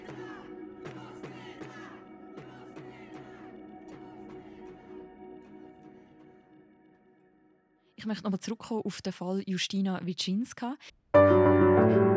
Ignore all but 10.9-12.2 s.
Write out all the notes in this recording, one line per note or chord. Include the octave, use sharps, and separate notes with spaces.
G2 D5
F#3
G2
F#3
A2
G3